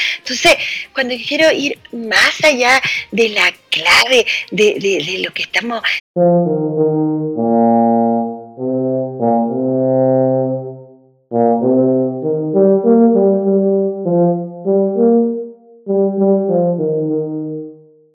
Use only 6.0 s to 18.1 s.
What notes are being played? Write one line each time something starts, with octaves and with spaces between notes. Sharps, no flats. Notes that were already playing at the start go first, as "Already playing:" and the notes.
F3
D#3
D#3
A#2
C3
A#2
C3
A#2
C3
D#3
G3
A#3
G3
G3
F3
G3
A#3
G3
G3
F3
D#3
D#3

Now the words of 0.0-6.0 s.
Entonces, cuando quiero ir más allá de la clave, de, lo que estamos